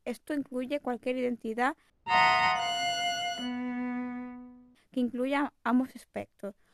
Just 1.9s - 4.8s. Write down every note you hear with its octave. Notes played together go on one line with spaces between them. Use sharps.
E5 F#5 A5 A#5 C6 D#6
F5 F#6
B3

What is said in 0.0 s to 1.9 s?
Esto incluye cualquier identidad